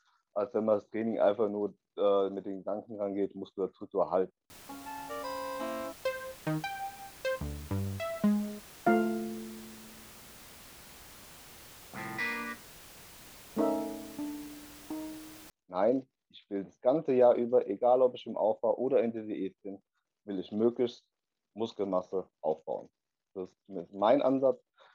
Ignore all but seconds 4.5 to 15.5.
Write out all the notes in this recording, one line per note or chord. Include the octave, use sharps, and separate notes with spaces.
C#4 F5
A5
A#4 D5
C5 B5
A#3 C#4 E4
C5
D#3
G5
C5
D2
G2
E5
G#3
A3 F4 F5
C2 A2 F3
A#3 D4 A#4 B4
A3 C#4 D#4 A#4 E5
D4
D#4